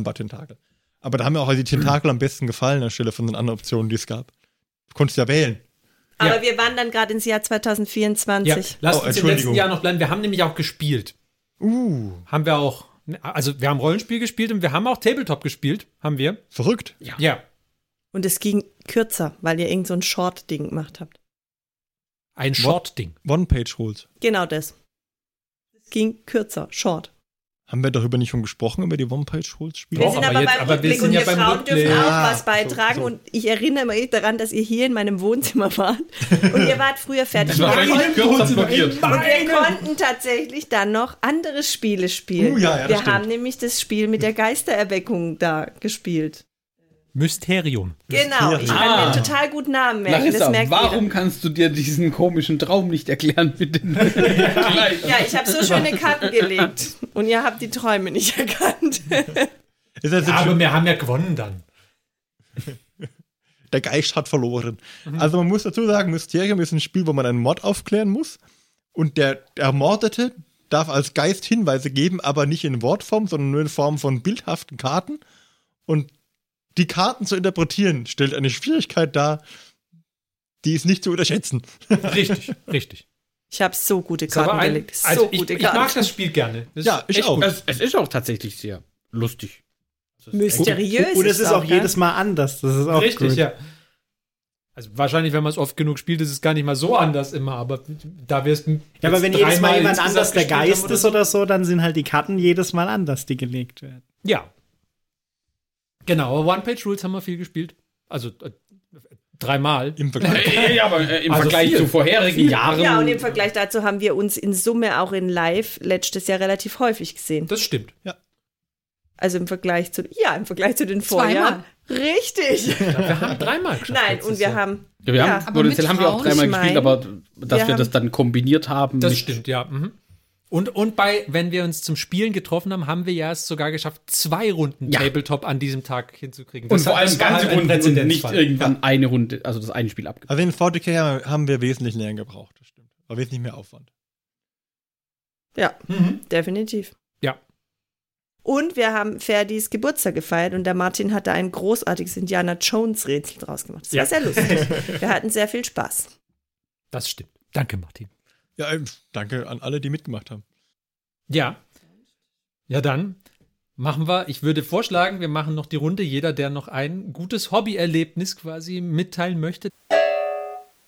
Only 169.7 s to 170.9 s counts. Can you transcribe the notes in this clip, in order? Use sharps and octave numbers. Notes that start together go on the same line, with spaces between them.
G#4 C#5 D5 E5 F#5